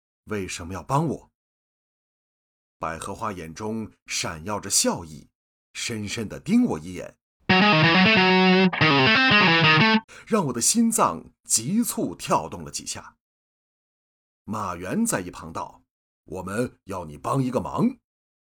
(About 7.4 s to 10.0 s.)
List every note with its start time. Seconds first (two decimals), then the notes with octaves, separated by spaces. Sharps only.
7.50 F#3
7.61 G#3
7.72 D#3
7.84 E3
7.94 F#3
8.06 A3
8.17 F#3
8.81 D#3
8.90 C#3
8.99 C3
9.07 A3
9.15 C4
9.32 G#3
9.41 F#3
9.48 E3
9.64 D#3
9.81 A3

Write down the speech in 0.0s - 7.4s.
：“为什么要帮我？”百合花眼中闪耀着笑意，深深的盯我一眼，